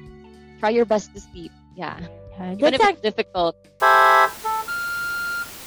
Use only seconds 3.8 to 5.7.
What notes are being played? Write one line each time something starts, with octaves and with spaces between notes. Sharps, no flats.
G4 A4 C5 E5 G#5 B5
A4
F6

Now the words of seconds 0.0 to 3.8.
Try your best to sleep. Yeah. Yeah, Even if it's difficult.